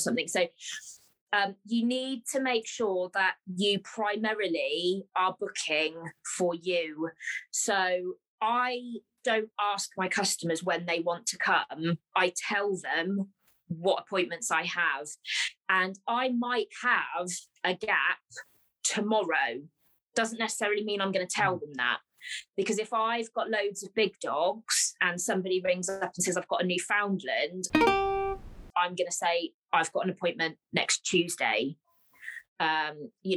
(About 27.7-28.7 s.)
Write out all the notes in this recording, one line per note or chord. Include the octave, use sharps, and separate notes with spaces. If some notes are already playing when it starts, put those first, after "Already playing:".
D#4
A#4
G4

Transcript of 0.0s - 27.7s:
something. So um, you need to make sure that you primarily are booking for you. So I don't ask my customers when they want to come. I tell them what appointments I have. And I might have a gap tomorrow. Doesn't necessarily mean I'm going to tell them that. Because if I've got loads of big dogs and somebody rings up and says, I've got a Newfoundland,